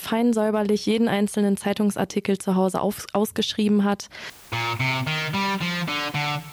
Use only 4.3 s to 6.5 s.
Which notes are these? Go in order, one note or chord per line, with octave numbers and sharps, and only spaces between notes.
A#2
C3
D#3
G3
F3
D3
D3